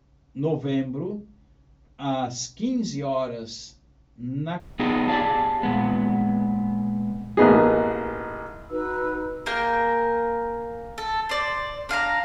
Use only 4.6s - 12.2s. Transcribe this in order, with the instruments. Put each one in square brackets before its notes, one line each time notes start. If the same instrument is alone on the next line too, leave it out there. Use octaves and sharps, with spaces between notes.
[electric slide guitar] B3 D4 D#4 F4 G4 G#4
G4 G#4 D5 F5 A5
A#2 G#3 B3
[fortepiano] A1 A#3 B3 D#4 G#4
[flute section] D#4 F#4 B4 E6
[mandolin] A#3 G#4 A#4 G5
A4
C5 D5
D4 F5 G#5 A#5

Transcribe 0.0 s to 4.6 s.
novembro, às 15 horas, na